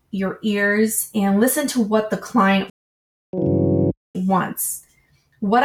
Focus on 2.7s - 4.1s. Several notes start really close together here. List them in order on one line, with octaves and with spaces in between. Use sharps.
F#3 E3 C#3 G2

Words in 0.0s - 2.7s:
your ears and listen to what the client